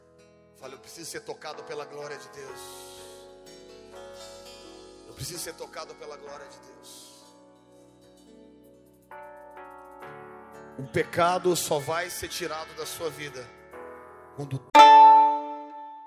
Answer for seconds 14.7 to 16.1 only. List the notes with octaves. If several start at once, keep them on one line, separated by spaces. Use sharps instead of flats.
D4 A4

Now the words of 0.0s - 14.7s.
Fale, eu preciso ser tocado pela glória de Deus. Eu preciso ser tocado pela glória de Deus. O pecado só vai ser tirado da sua vida quando